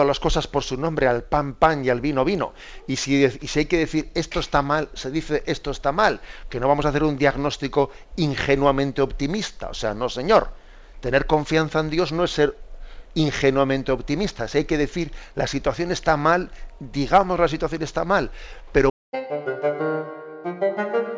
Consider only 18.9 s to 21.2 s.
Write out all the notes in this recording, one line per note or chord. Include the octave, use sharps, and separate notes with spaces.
C4
D3
C3
D3
D#3
F3
G3
G#3
A#3